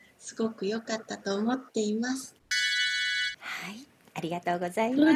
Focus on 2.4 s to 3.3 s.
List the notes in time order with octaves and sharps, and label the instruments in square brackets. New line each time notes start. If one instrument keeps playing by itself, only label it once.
[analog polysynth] F#6 G#6 A6 B6 C#7